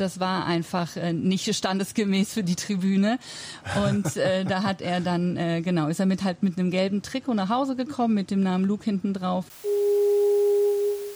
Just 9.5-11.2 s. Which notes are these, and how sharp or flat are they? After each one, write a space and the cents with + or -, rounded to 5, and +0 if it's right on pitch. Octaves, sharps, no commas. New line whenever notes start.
G#4 -30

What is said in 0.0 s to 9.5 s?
das war einfach äh, nicht standesgemäß für die Tribüne. Und äh, da hat er dann, äh, genau, ist er mit halt mit einem gelben Trikot nach Hause gekommen, mit dem Namen Luke hinten drauf.